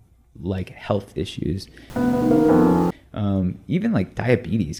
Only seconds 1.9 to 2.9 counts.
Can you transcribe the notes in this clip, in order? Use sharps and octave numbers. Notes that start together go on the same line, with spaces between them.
F1 B3
B3
D#3
A#3
F2 B3
C#4